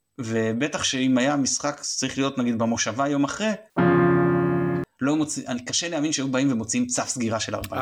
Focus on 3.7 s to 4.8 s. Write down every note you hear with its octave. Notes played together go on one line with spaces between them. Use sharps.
E2 G2 C#3 F3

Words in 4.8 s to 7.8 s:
לא מוציא, אני קשה להאמין שהיו באים ומוציאים צו סגירה של 40.